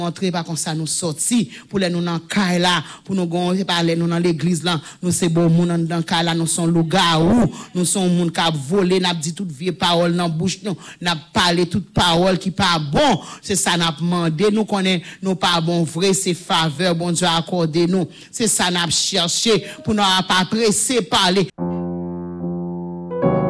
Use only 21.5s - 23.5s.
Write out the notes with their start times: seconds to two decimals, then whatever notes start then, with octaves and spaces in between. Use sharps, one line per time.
21.58 F2 F3
22.40 F2 F3
23.11 B4
23.22 F1 D#2 D#3 F#3 C#5